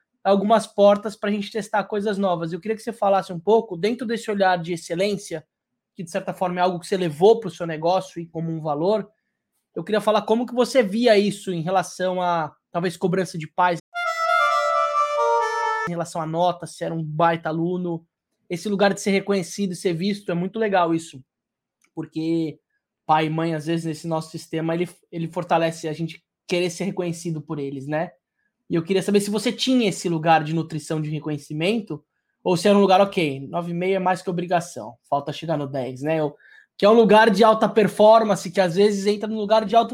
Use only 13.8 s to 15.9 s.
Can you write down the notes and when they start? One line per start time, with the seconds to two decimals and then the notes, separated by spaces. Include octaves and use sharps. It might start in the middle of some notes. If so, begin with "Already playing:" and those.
13.95 F5
14.05 E5
14.27 F5
14.39 D5
14.49 E5
14.73 D5
14.94 D5
15.18 A#4
15.40 A4
15.63 A4